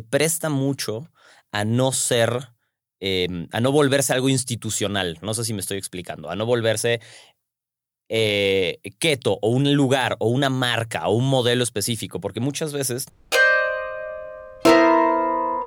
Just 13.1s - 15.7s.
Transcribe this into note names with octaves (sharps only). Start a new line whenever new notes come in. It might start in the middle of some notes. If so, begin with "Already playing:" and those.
C5 D5 D#5
B3 E4 A#4 C5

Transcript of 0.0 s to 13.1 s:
presta mucho a no ser, eh, a no volverse algo institucional. No sé si me estoy explicando, a no volverse eh, keto o un lugar o una marca o un modelo específico, porque muchas veces,